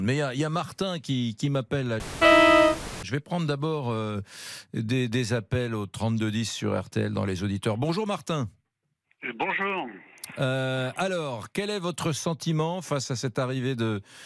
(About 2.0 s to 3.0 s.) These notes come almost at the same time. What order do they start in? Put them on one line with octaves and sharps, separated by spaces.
E4 D#5 D#4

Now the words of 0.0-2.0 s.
Mais il y a, il y a Martin qui, qui m'appelle là.